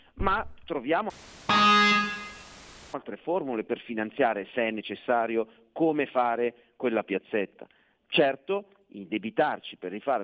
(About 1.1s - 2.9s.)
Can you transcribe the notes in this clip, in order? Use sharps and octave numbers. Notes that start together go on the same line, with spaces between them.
G#3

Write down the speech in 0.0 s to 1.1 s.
Ma troviamo